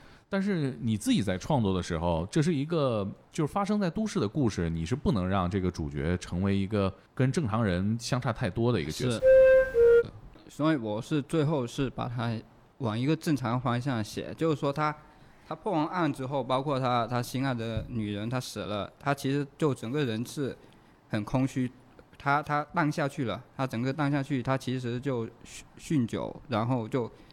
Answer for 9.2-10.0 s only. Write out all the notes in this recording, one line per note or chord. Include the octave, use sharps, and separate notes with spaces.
C5
A#4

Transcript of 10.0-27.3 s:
是。所以我是最后是把它往一个正常方向写，就是说他他破完案之后，包括他他心爱的女人他死了，他其实就整个人是很空虚，他他荡下去了，他整个荡下去，他其实就酗酗酒，然后就